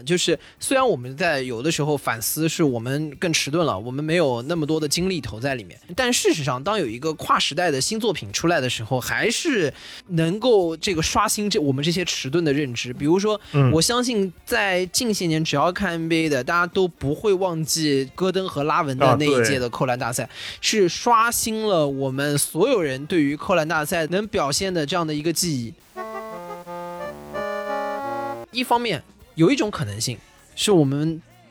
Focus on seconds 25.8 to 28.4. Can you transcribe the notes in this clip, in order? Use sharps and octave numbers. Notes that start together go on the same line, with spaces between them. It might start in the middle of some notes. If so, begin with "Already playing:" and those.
A3 F#4
G4
F3
G#4
F3
D2 D5
G#3 D5
C#4
A#2